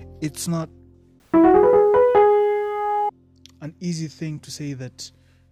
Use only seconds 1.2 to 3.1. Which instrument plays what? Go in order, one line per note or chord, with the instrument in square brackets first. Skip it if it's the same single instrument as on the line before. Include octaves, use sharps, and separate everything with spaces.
[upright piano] E4
F#4
G#4
B4
G#4
B4
G#4